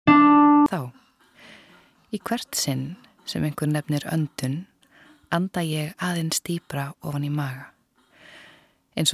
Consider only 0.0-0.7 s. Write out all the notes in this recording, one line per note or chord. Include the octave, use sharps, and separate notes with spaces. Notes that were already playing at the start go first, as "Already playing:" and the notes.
D4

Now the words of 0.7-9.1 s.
þá. Í hvert sinn sem einhver nefnir öndun anda ég aðeins dýbra ofan í maga. Eins